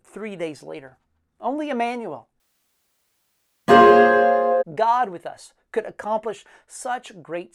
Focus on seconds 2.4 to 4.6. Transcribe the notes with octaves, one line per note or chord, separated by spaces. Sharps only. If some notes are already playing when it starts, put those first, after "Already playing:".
A#3 F4 G#4 C5 C#5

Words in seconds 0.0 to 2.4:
three days later. Only Emmanuel,